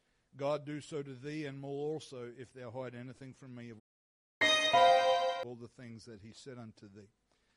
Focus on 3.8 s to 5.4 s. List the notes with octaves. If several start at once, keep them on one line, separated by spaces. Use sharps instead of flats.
D#5 D#6 A#6 C7
C5 F5 G5 B5